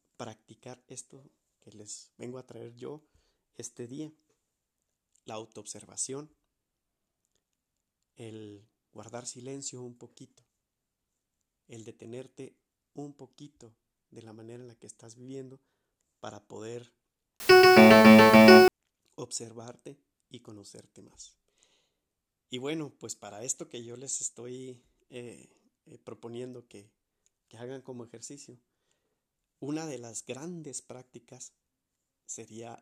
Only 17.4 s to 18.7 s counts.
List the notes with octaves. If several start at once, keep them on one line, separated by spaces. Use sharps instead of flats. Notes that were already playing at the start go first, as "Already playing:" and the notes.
F#4
F#4
A2
A3
A2
A3
A2
F#4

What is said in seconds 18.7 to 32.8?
observarte y conocerte más. Y bueno, pues para esto que yo les estoy eh, eh, proponiendo que, que hagan como ejercicio, una de las grandes prácticas sería